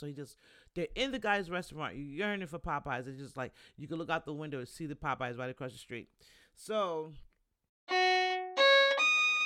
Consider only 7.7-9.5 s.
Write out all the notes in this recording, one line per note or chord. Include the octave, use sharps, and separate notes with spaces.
F#4
C#5
D#6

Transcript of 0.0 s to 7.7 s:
So he just they're in the guy's restaurant, yearning for Popeyes. It's just like you can look out the window and see the Popeyes right across the street. So